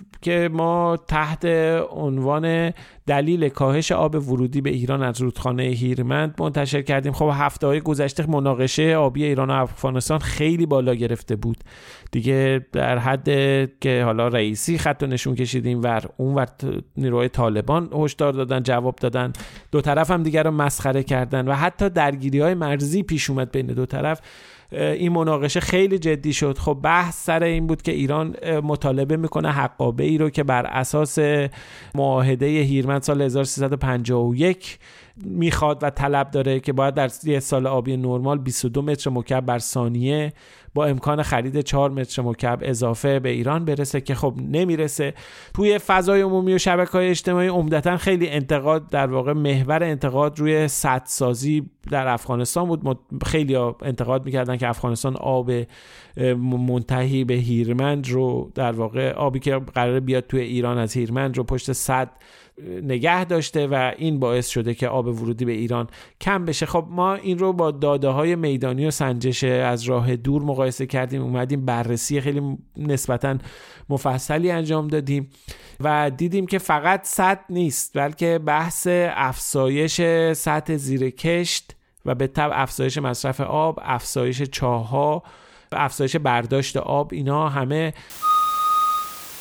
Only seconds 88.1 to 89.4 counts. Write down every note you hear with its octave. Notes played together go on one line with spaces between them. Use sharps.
D#6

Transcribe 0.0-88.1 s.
که ما تحت عنوان دلیل کاهش آب ورودی به ایران از رودخانه هیرمند منتشر کردیم. خب هفته های گذشته مناقشه آبی ایران و افغانستان خیلی بالا گرفته بود. دیگه در حد که حالا رئیسی خط نشون کشیدیم و اون ور نیروهای طالبان هشدار دادن جواب دادن. دو طرف هم دیگر رو مسخره کردن و حتی درگیری های مرزی پیش اومد بین دو طرف. این مناقشه خیلی جدی شد. خب بحث سر این بود که ایران مطالبه می‌کنه حقابه ای رو که بر اساس معاهده هیرمند سال 1351 می‌خواد و طلب داره که باید در یه سال آبی نرمال 22 متر مکعب بر ثانیه با امکان خرید 4 متر مکعب اضافه به ایران برسه که خب نمی‌رسه. توی فضای عمومی و شبکه های اجتماعی عمدتا خیلی انتقاد در واقع محور انتقاد روی سدسازی در افغانستان بود. خیلی انتقاد می‌کردن که افغانستان آب منتهی به هیرمند رو در واقع آبی که قرار بیاد توی ایران از هیرمند رو پشت صد نگه داشته و این باعث شده که آب ورودی به ایران کم بشه. خب ما این رو با داده های میدانی و سنجش از راه دور مقایسه کردیم اومدیم بررسی خیلی نسبتا مفصلی انجام دادیم و دیدیم که فقط صد نیست بلکه بحث افزایش سطح زیر کشت و به طب افزایش مصرف آب افزایش چاها افزایش برداشت آب اینا همه